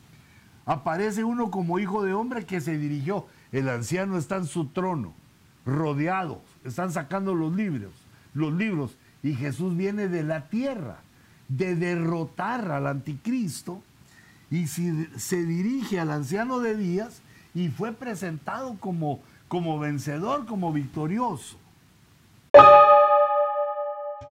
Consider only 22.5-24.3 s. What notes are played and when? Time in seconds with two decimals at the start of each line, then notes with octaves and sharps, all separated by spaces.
22.54 D5 G#5 D#6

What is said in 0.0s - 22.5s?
aparece uno como hijo de hombre que se dirigió. El anciano está en su trono, rodeado, están sacando los libros, los libros, y Jesús viene de la tierra de derrotar al anticristo y se dirige al anciano de días y fue presentado como, como vencedor, como victorioso.